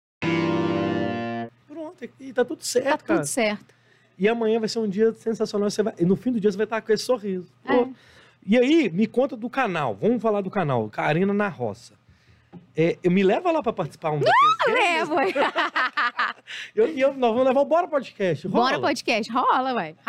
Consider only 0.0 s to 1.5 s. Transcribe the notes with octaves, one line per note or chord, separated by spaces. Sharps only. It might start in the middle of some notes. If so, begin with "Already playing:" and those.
G2 A#2 E3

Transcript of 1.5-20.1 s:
Pronto, e tá tudo certo. Tá cara. tudo certo. E amanhã vai ser um dia sensacional. Você vai, e no fim do dia você vai estar com esse sorriso. É. E aí, me conta do canal. Vamos falar do canal. Karina na Roça. É, eu me leva lá para participar um Não, levo. eu, eu, nós vamos levar o Bora Podcast. Rola. Bora Podcast, rola, ué.